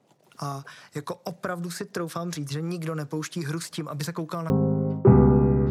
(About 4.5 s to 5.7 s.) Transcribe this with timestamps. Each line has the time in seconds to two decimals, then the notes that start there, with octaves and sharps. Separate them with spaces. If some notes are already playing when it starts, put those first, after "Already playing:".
Already playing: G#2 D#3 G3 C4
5.05 C#2 B2 G3